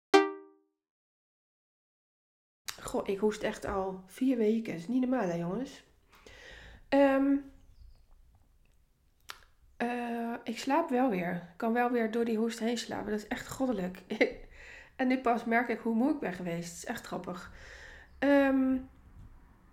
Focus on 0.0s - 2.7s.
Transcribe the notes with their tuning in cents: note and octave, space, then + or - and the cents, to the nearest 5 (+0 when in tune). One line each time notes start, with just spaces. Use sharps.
D#4 +0 G4 +0 F5 +0